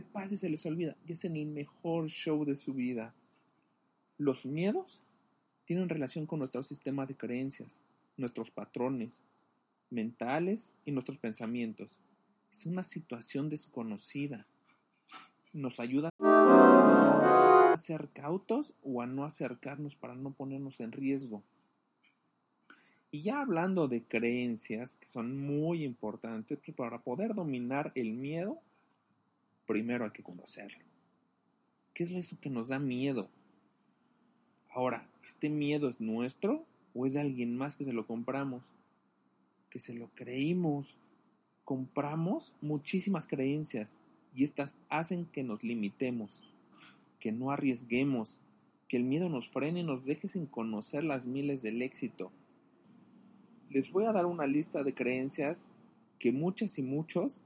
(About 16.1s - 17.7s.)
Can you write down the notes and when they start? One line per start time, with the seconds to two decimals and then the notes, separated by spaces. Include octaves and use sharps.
16.22 A3 D#4 G4
16.45 F#3 A3 B3 C#4 D#4 C5
16.80 D3 F3 G#3 A3 C#4 D#4
17.21 F4 F#4 G#4 B4 D#5 F#5